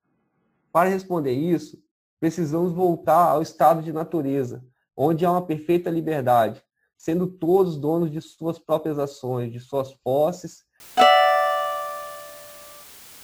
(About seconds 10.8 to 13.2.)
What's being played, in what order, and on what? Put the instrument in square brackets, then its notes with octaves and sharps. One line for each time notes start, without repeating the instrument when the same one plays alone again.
[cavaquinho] D5 E5 F#5